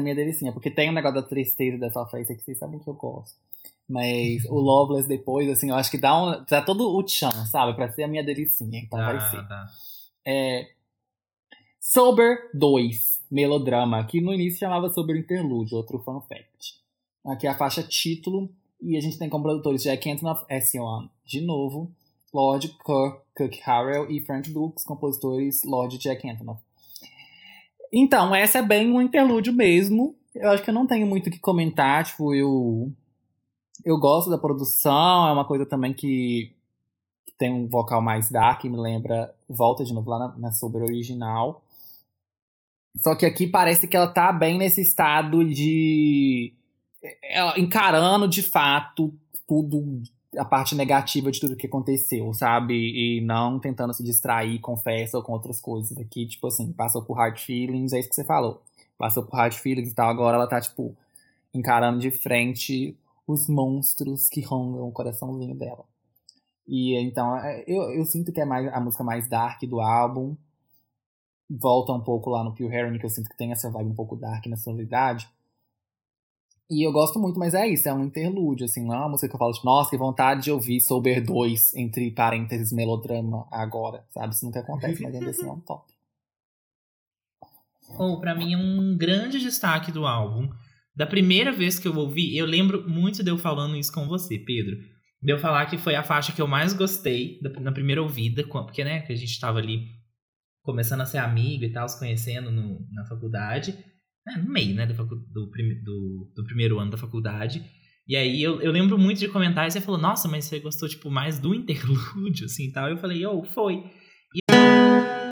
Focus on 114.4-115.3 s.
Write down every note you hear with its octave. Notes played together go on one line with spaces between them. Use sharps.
G#3 B3